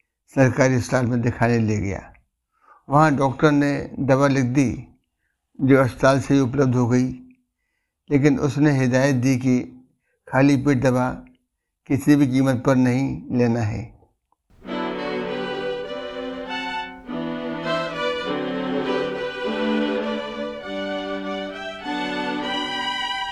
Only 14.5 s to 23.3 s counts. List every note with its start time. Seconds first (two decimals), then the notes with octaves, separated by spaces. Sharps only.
14.67 D3 F#3 B3 D4 E4
14.97 D4 F#4
15.27 G4 B4
15.87 F#3 C4 B4 D5
16.46 F#5 A5
17.06 E3 B3 D4
17.66 C5 E5
17.95 B4 D5
18.26 D3 F#3 C4
18.85 G4 B4
19.15 G4 B4
19.45 D3 A3 D4
20.05 B4 D5
20.65 G3 D4 D5 F#5
21.24 D5 F#5
21.54 E5 G5
21.84 D3 F#3 B3 D4 F#5 A5
22.44 G5 B5